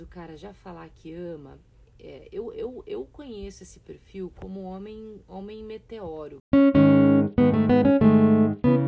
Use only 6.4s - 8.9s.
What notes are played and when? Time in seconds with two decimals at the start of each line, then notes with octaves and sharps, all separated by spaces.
6.53 C#4
6.74 G#2 D#3 G#3 C#4
7.38 G#2 D#3 G#3 B3
7.54 A3
7.69 B3
7.85 C#4
8.01 G#2 D#3 G#3 A3
8.64 C#3 E3 B3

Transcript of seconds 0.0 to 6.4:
o cara já falar que ama. É, eu, eu, eu conheço esse perfil como homem, homem meteoro,